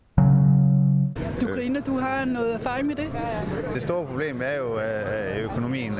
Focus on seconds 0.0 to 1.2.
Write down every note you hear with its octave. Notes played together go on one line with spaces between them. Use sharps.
C#3 F#3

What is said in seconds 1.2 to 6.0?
Du griner, du har noget erfaring med det? Det store problem er jo uh, økonomien.